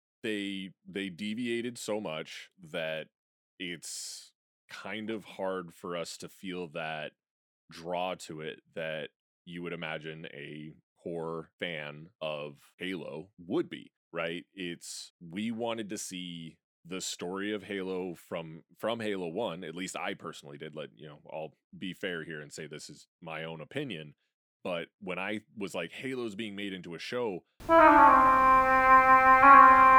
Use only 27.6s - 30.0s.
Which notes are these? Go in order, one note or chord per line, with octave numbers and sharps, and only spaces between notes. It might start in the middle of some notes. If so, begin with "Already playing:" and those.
E4
D#4
D4
C#4
C4
C#4
C4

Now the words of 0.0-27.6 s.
they they deviated so much that it's kind of hard for us to feel that draw to it that you would imagine a core fan of Halo would be, right? It's we wanted to see the story of Halo from from Halo 1, at least I personally did. Let you know, I'll be fair here and say this is my own opinion. But when I was like Halo's being made into a show,